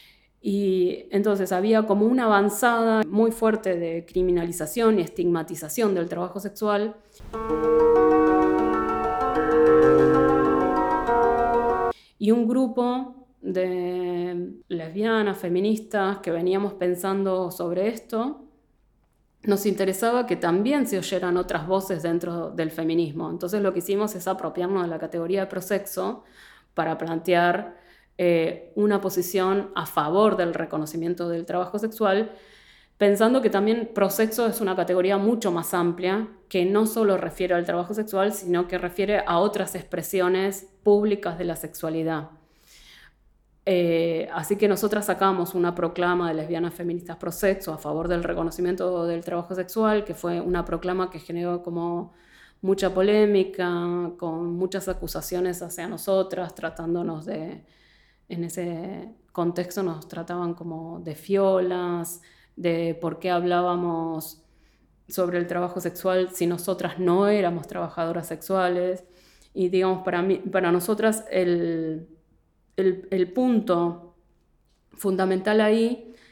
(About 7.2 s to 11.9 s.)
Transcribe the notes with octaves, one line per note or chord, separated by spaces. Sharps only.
A3
D#3
A3
D#4
F#4
F#4
F#3
F#3
A3
A4
A4
A3
C4
D#3
A3
C3
C3
C3
C4
C4
A3
F#3
D#4
D#4
A#3
G4
A#3
A#3
F#4